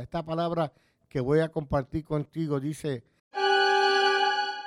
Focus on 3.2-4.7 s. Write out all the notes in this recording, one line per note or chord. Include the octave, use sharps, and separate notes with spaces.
G4 G#5 F#6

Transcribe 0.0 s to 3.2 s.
Esta palabra que voy a compartir contigo dice,